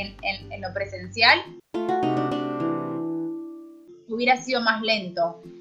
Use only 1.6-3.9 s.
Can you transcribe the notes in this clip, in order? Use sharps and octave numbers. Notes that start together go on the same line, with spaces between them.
A3 F4
F#4
C3 D#4
D4
C3 D4
E3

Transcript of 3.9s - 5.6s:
hubiera sido más lento